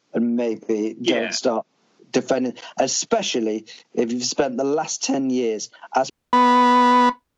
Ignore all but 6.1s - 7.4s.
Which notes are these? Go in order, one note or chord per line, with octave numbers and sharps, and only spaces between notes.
B3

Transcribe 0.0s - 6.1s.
and maybe Yeah. don't start defending, especially if you've spent the last 10 years as